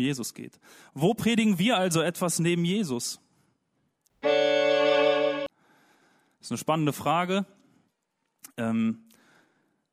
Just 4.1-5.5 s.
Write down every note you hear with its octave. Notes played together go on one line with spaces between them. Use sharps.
D3 D4 C#5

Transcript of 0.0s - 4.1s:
Jesus geht. Wo predigen wir also etwas neben Jesus?